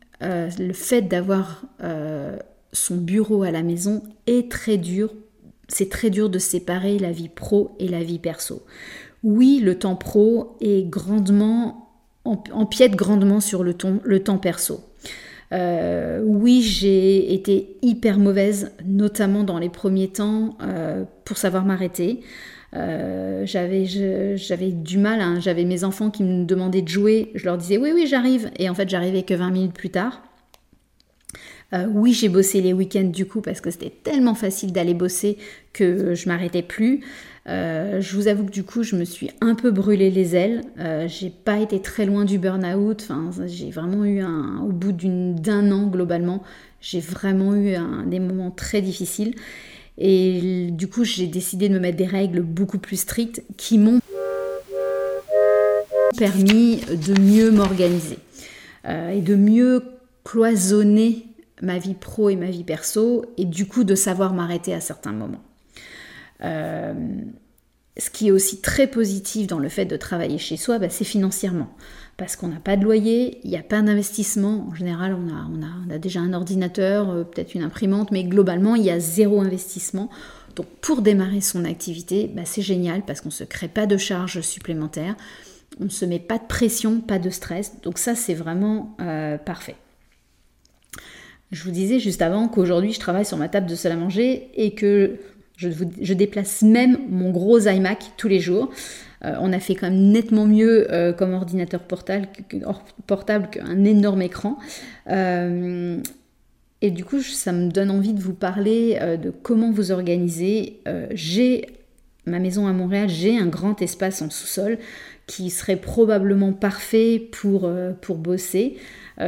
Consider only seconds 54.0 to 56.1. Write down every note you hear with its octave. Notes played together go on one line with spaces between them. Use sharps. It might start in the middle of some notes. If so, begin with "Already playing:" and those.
G4 A#4 C#5
G4 A#4 C#5
G#4 C5 D#5
G#4 C5 D#5